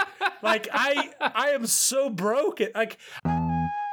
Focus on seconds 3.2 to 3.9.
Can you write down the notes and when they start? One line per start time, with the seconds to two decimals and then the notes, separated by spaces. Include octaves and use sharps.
3.25 E2 G#5
3.38 A5
3.49 G#5